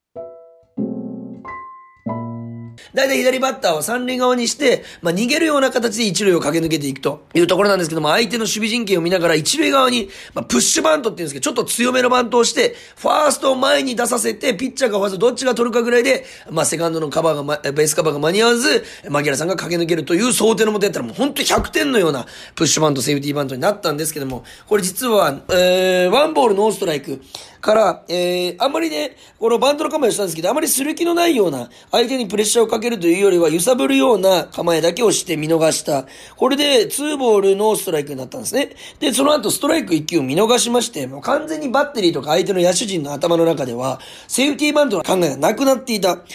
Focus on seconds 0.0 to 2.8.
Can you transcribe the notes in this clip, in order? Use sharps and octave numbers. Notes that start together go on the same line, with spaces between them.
B4 E5
B2 F#3 G#3 A3 C4
C6 B6
A#2 E5 B5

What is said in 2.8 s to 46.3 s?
だいたい左バッターは三塁側にして、まあ、逃げるような形で一塁を駆け抜けていくというところなんですけども、相手の守備陣形を見ながら一塁側に、まあ、プッシュバントっていうんですけど、ちょっと強めのバントをして、フファーストを前に出させて、ピッチャーがファーストどっちが取るかぐらいで、まあ、セカンドのカバーが、ま、ベースカバーが間に合わず、牧原さんが駆け抜けるという想定のもとやったらもう本当に100点のようなプッシュバント、セーフティーバントになったんですけども、これ実は、えー、ワンボールノーストライク、から、えー、あんまりね、このバントの構えをしたんですけど、あまりする気のないような、相手にプレッシャーをかけるというよりは、揺さぶるような構えだけをして見逃した。これで、ツーボールのストライクになったんですね。で、その後、ストライク1球を見逃しまして、もう完全にバッテリーとか相手の野手陣の頭の中では、セーフティーバントの考えがなくなっていた。